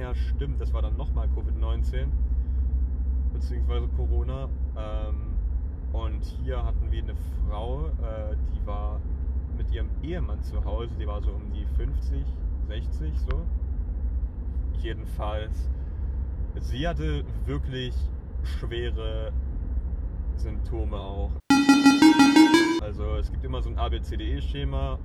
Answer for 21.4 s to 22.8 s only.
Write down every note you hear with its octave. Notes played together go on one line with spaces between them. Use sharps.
C#4
C#4
C#4
D#4
C#4
D#4
E4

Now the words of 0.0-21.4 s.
ja, stimmt, das war dann nochmal Covid-19, beziehungsweise Corona. Ähm, und hier hatten wir eine Frau, äh, die war mit ihrem Ehemann zu Hause, die war so um die 50, 60 so. Jedenfalls, sie hatte wirklich schwere Symptome auch.